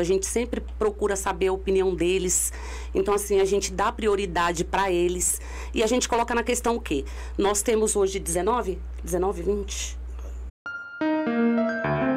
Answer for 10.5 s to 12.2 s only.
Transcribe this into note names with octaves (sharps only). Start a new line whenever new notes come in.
F6
D#4
A#3
E5
G6
D2
C4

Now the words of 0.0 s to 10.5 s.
gente sempre procura saber a opinião deles. Então, assim, a gente dá prioridade para eles. E a gente coloca na questão o quê? Nós temos hoje 19? 19, 20?